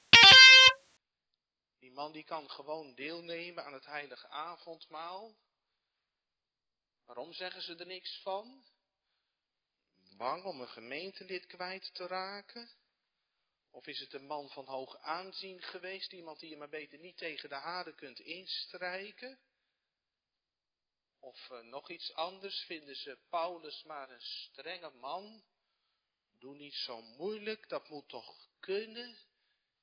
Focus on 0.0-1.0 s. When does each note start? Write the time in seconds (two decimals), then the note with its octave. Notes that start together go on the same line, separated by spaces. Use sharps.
0.15 A#4
0.24 G4
0.32 C5